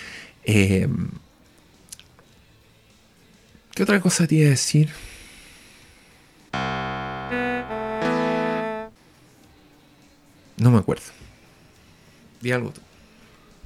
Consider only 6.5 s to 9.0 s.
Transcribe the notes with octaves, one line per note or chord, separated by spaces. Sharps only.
C2
B3
A3
E3 B3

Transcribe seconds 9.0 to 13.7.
No me acuerdo. Di algo tú.